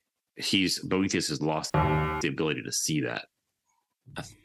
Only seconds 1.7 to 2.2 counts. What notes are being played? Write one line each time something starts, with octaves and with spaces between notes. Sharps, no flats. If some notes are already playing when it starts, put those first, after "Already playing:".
D#2